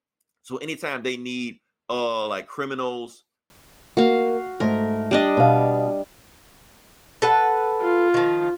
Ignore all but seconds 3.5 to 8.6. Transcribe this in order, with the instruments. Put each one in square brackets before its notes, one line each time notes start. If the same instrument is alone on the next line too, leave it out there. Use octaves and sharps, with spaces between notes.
[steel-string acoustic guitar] A#3 [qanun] F#4 F5
[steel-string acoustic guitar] G#2 A3 [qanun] A#4
[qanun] G3 D4 D#5
[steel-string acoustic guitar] B2 F5
[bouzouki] A4 B4 F#5
[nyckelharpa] F4
[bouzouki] D#3 F3